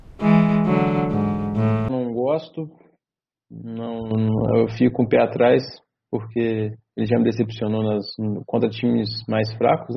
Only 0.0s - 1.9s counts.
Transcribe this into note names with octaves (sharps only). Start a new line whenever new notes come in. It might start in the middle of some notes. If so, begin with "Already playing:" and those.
E3 G#3
D3 F#3
G#2
A2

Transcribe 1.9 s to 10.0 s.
não gosto. Não, eu fico com um o pé atrás, porque ele já me decepcionou nas, contra times mais fracos,